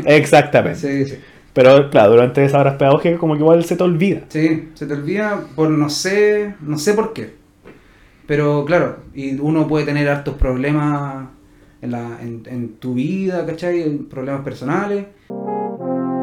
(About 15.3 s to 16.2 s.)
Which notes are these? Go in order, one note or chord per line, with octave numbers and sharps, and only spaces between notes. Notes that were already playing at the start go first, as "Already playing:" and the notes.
Already playing: C3 G3 A#3
G#4
C3 F3 C4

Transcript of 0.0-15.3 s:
Exactamente. Sí, sí. Pero claro, durante esas horas pedagógicas como que igual se te olvida. Sí, se te olvida por no sé, no sé por qué. Pero claro, y uno puede tener hartos problemas en, la, en, en tu vida, ¿cachai? Problemas personales.